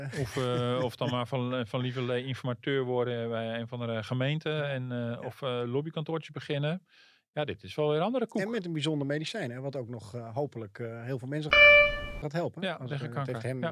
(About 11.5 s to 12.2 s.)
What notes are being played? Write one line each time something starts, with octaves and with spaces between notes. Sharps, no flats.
D5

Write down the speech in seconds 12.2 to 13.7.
gaat helpen. Ja, Als, uh, het heeft hem ja.